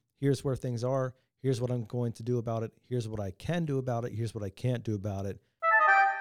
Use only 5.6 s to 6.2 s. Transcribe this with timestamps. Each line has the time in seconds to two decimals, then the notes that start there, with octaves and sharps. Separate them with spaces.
5.63 E5
5.71 A5
5.80 D#5
5.88 G5